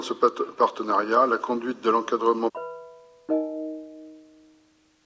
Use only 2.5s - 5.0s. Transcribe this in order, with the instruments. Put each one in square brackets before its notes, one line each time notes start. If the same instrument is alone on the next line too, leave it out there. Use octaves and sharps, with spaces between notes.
[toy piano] B4 E5 B5
D#4 A#4 D#5 G#5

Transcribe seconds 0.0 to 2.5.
de ce partenariat, la conduite de l'encadrement